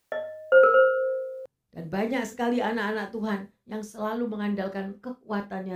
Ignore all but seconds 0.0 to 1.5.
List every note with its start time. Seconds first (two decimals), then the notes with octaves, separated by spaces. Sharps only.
0.12 D#5
0.52 C5
0.63 A#4
0.74 C5